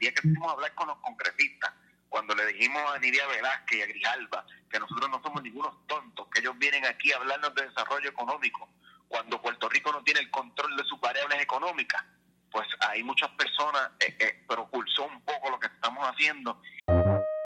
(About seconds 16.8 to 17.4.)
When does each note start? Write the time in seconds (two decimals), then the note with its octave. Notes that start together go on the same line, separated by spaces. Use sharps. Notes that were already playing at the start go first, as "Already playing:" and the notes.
16.88 F2 D#5
17.05 G2